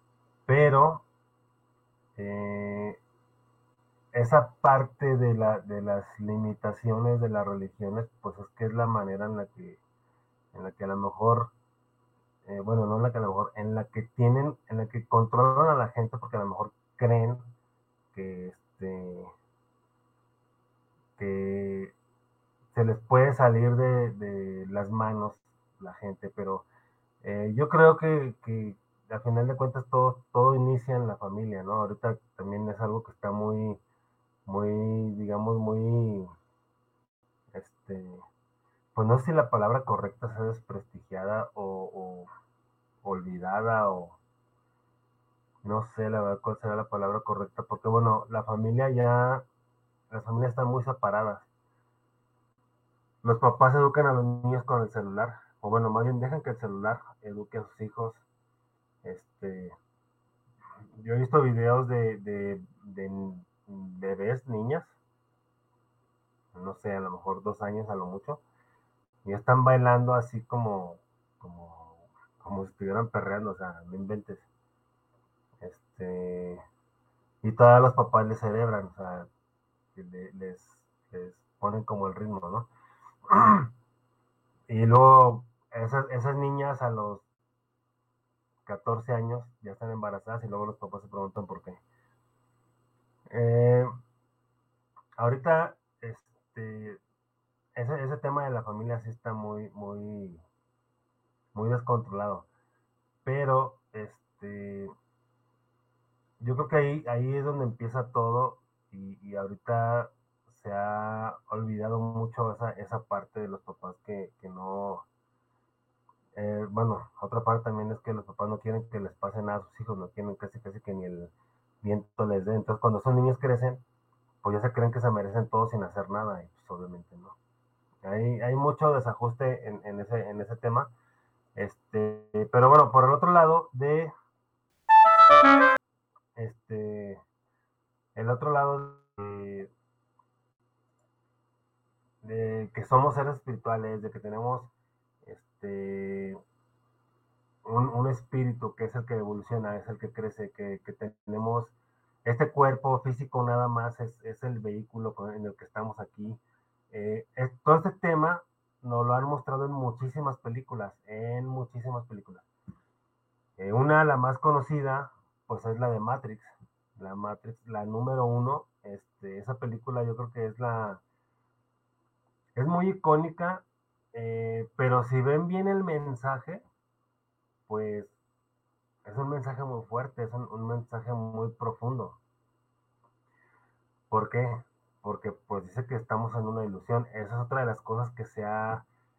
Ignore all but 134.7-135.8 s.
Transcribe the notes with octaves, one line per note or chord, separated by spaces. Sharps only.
A5
E5
E5
D5
C#4
C5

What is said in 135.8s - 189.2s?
este el otro lado de, que somos seres espirituales, de que tenemos este un, espíritu que es el que evoluciona, es el que crece, que, tenemos este cuerpo físico nada más es, el vehículo en el que estamos aquí. Eh, todo este tema nos lo han mostrado en muchísimas películas, en muchísimas películas. Eh, una, la más conocida, pues es la de Matrix. La Matrix, la número uno. Este, esa película yo creo que es la... Es muy icónica, eh, pero si ven bien el mensaje, pues es un mensaje muy fuerte, es un, mensaje muy profundo. ¿Por qué? Porque pues dice que estamos en una ilusión. Esa es otra de las cosas que se ha